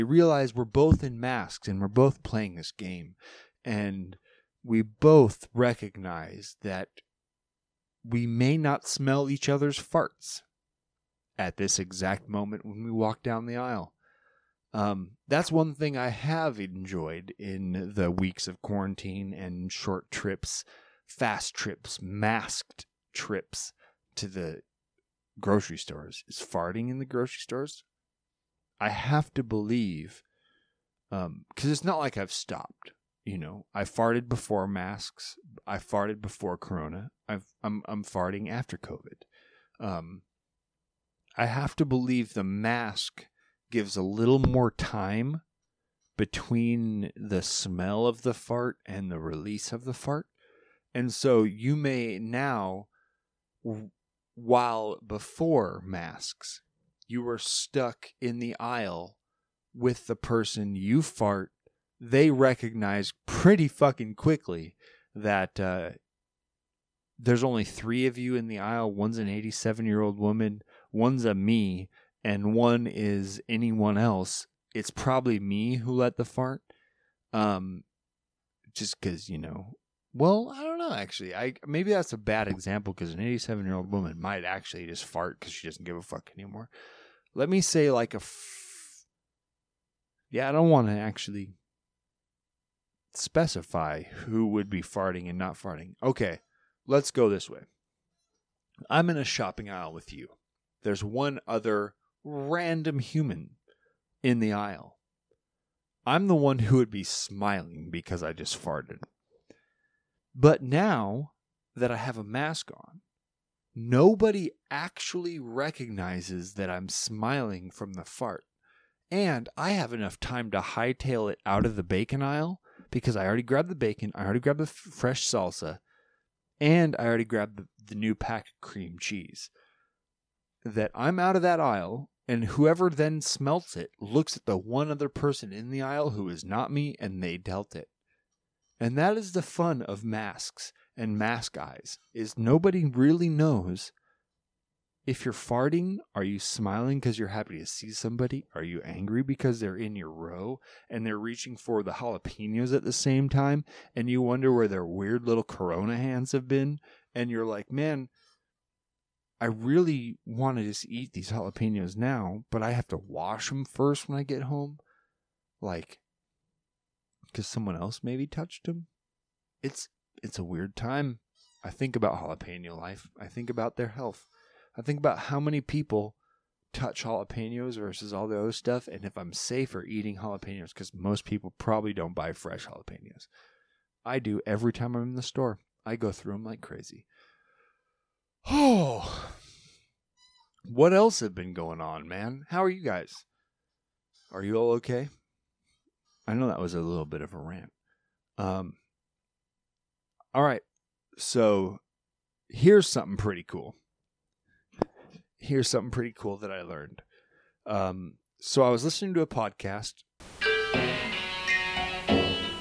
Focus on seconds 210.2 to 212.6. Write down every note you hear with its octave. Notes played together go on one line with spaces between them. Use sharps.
G4 A4 G6 G#6
B2 G#3 B3
F#3 C#5
A#6 C7 D#7
F#5
C#2 F#2 E4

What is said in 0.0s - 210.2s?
realize we're both in masks and we're both playing this game, and we both recognize that we may not smell each other's farts at this exact moment when we walk down the aisle. Um, that's one thing I have enjoyed in the weeks of quarantine and short trips, fast trips, masked trips to the grocery stores is farting in the grocery stores. I have to believe, because um, it's not like I've stopped. You know, I farted before masks. I farted before Corona. I've, I'm I'm farting after COVID. Um, I have to believe the mask gives a little more time between the smell of the fart and the release of the fart. And so you may now, while before masks, you were stuck in the aisle with the person you fart, they recognize pretty fucking quickly that uh, there's only three of you in the aisle. One's an 87 year old woman, one's a me, and one is anyone else, it's probably me who let the fart. Um, just because you know. Well, I don't know. Actually, I maybe that's a bad example because an 87 year old woman might actually just fart because she doesn't give a fuck anymore. Let me say like a. F- yeah, I don't want to actually specify who would be farting and not farting. Okay, let's go this way. I'm in a shopping aisle with you. There's one other random human in the aisle. I'm the one who would be smiling because I just farted. But now that I have a mask on, nobody actually recognizes that I'm smiling from the fart. And I have enough time to hightail it out of the bacon aisle because I already grabbed the bacon, I already grabbed the f- fresh salsa, and I already grabbed the, the new pack of cream cheese. That I'm out of that aisle and whoever then smelts it looks at the one other person in the aisle who is not me and they dealt it. And that is the fun of masks and mask eyes is nobody really knows if you're farting, are you smiling because you're happy to see somebody? Are you angry because they're in your row and they're reaching for the jalapenos at the same time and you wonder where their weird little corona hands have been? And you're like, man, I really want to just eat these jalapenos now, but I have to wash them first when I get home. Like, because someone else maybe touched them. It's it's a weird time. I think about jalapeno life. I think about their health. I think about how many people touch jalapenos versus all the other stuff, and if I'm safer eating jalapenos, because most people probably don't buy fresh jalapenos. I do every time I'm in the store. I go through them like crazy. Oh, what else have been going on, man? How are you guys? Are you all okay? I know that was a little bit of a rant. Um, all right. So here's something pretty cool. Here's something pretty cool that I learned. Um, so I was listening to a podcast